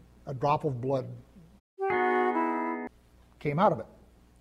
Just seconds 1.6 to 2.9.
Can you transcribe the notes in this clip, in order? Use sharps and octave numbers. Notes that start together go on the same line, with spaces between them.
G4
B3 D#4 F#4 G#4
E4